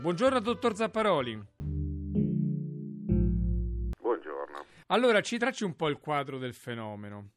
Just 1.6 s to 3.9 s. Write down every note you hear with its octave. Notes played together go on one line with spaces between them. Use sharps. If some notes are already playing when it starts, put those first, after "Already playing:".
Already playing: D#2 D3 G3
D3 F3 G#3
A#1 G#2 F3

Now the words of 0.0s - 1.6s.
Buongiorno dottor Zapparoli.